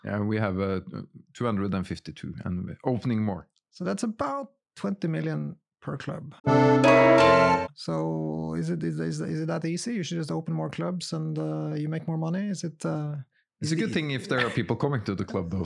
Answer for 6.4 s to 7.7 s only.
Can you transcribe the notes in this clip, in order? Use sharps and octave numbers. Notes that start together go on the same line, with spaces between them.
C3 D4 A4
C#4 D#4 E4 G#4 A#4 C#5 E5
F2 C4 A4 A5 F6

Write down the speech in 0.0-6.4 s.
Yeah, we have uh, 252 and opening more. So that's about 20 million per club.